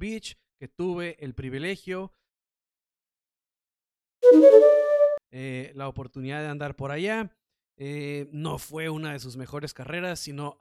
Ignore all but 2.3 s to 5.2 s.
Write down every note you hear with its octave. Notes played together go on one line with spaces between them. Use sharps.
B4
D#4
C#5
A4
D5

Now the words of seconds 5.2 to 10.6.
eh, la oportunidad de andar por allá. Eh, no fue una de sus mejores carreras, sino